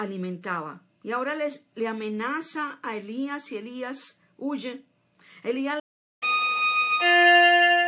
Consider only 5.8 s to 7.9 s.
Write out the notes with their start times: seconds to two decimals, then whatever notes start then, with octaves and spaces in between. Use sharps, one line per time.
6.23 D#6
7.02 F4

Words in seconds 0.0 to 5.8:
alimentaba. Y ahora les, le amenaza a Elías y Elías huye. Elías